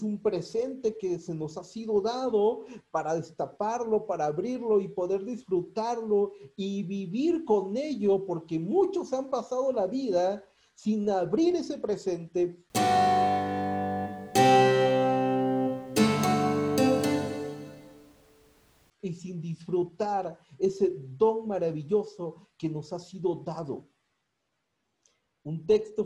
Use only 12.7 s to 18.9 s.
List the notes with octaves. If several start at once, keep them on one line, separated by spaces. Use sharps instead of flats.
G2 D3 G3 B3 F#4
C3 G3 C4 G4
G2 D3 A3 A4
F#4
C4
D4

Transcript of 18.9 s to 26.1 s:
y sin disfrutar ese don maravilloso que nos ha sido dado un texto